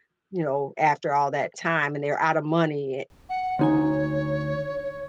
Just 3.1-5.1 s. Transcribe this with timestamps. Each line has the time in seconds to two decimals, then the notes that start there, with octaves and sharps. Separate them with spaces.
3.29 F#5
3.59 D2 D#4 C#5 G#5